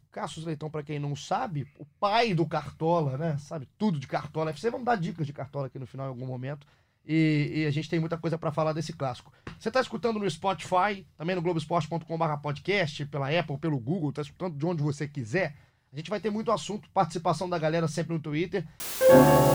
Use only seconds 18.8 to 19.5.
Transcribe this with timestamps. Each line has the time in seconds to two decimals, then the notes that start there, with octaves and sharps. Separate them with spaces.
19.01 C5
19.09 D2 C3 F3 C#5
19.27 C#5